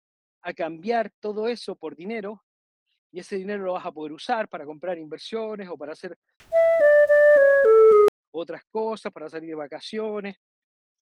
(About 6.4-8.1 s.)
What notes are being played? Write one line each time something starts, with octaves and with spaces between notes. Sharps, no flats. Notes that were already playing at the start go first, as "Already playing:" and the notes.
E5
D5
D5
C#5
A4
G#4